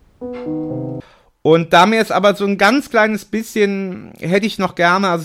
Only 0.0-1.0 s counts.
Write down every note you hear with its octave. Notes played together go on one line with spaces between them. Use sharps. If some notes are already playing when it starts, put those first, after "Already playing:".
B3
D#3
C3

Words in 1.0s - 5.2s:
Und da mir jetzt aber so ein ganz kleines bisschen hätte ich noch gerne, also